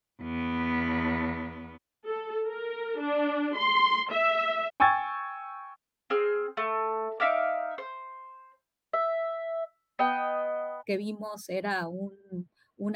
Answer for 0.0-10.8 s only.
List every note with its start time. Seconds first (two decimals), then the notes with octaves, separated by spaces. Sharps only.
0.21 E2 B3
2.06 A4
2.47 A#4
2.99 D4
3.56 C6
4.13 E5
4.80 G5 G#5 C#6 E6 G#6 A6
6.10 C4 G#4 F6
6.57 A3
7.20 D#4 E5 F5 D6
7.78 C5
8.93 E5
9.99 B3 D#5 G5